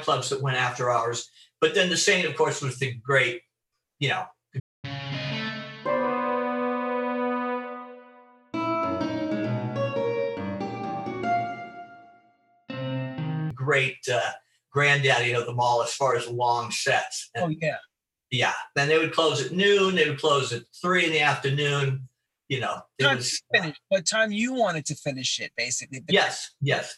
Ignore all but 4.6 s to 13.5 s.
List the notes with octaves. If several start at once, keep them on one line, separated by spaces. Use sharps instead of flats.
C#3
C4 D#5
A3
B3 C5 D5 B5
E4
F#2
D#4
G#3
B2
C#5
A#4
G2
G4
E2
F#4
F5
C3 C4
D#3